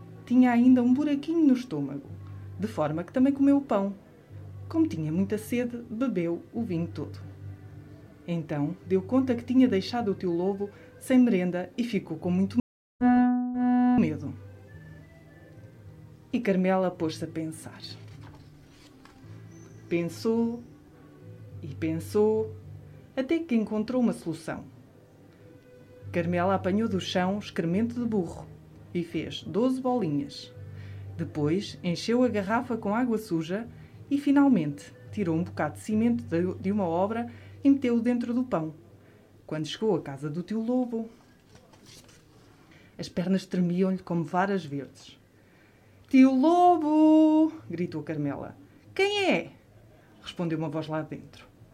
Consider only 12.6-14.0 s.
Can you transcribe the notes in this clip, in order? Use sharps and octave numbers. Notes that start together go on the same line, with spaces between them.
B3
B3